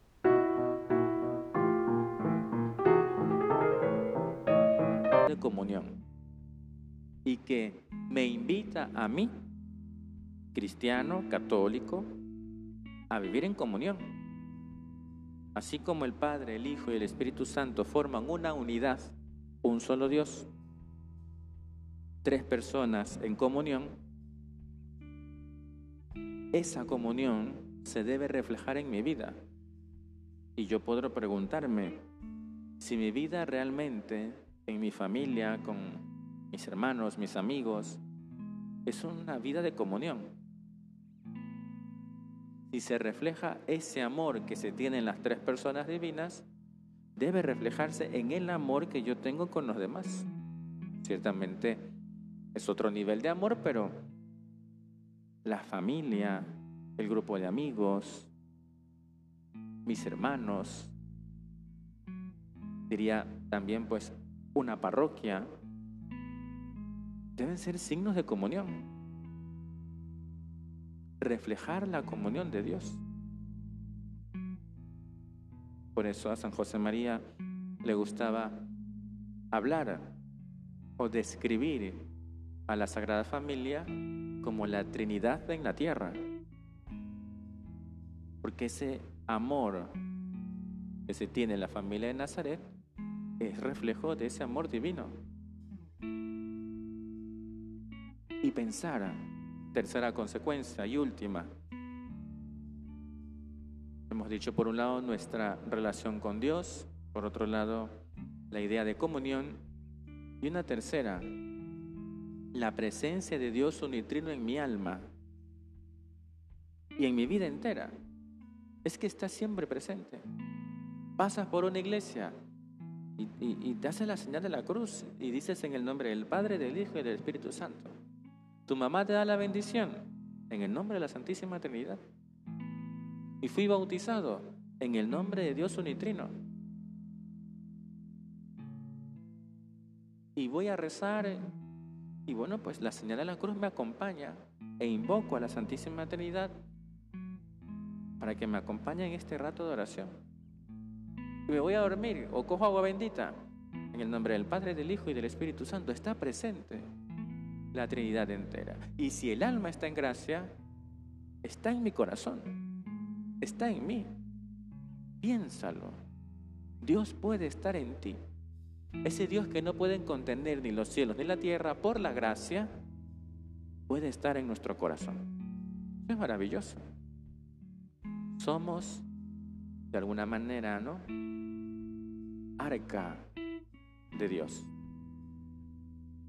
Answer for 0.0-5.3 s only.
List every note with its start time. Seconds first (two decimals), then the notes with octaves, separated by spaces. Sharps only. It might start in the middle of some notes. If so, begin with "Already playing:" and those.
0.24 B2 E4 F#4
0.57 B2
0.90 A#2 E4 F#4
1.22 B2
1.54 A2 E3 F4 G4
1.87 A#2
2.19 A2
2.24 E3
2.52 A#2
2.79 G4
2.85 C3 E3 F#4 G#4
3.17 A2 E3
3.30 G4
3.41 G#4
3.50 C3 D#3 G4 A4
3.61 G#4 A#4
3.71 A#4 C5
3.82 A2 E3 B4 C#5
4.15 C3 E3
4.47 A2 E3 C#5 D#5
4.79 A2 E3
5.04 D#5
5.11 C3 C5 D5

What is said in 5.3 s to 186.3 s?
de comunión y que me invita a mí, cristiano, católico, a vivir en comunión. Así como el Padre, el Hijo y el Espíritu Santo forman una unidad, un solo Dios, tres personas en comunión, esa comunión se debe reflejar en mi vida. Y yo podré preguntarme si mi vida realmente en mi familia, con mis hermanos, mis amigos, es una vida de comunión. si se refleja ese amor que se tiene en las tres personas divinas, debe reflejarse en el amor que yo tengo con los demás. Ciertamente es otro nivel de amor, pero la familia, el grupo de amigos, mis hermanos, diría también pues una parroquia, deben ser signos de comunión reflejar la comunión de Dios. Por eso a San José María le gustaba hablar o describir a la Sagrada Familia como la Trinidad en la tierra. Porque ese amor que se tiene en la familia de Nazaret es reflejo de ese amor divino. Y pensar Tercera consecuencia y última. Hemos dicho por un lado nuestra relación con Dios, por otro lado la idea de comunión y una tercera, la presencia de Dios unitrino en mi alma y en mi vida entera. Es que está siempre presente. Pasas por una iglesia y, te hace la señal de la cruz y dices en el nombre del Padre, del Hijo y del Espíritu Santo. Tu mamá te da la bendición en el nombre de la Santísima Trinidad. Y fui bautizado en el nombre de Dios unitrino. Y voy a rezar y bueno, pues la señal de la cruz me acompaña e invoco a la Santísima Trinidad para que me acompañe en este rato de oración. Y me voy a dormir o cojo agua bendita en el nombre del Padre, del Hijo y del Espíritu Santo. Está presente la Trinidad entera. Y si el alma está en gracia, está en mi corazón, está en mí. Piénsalo. Dios puede estar en ti. Ese Dios que no pueden contener ni los cielos ni la tierra por la gracia, puede estar en nuestro corazón. es maravilloso. Somos, de alguna manera, ¿no? Arca de Dios.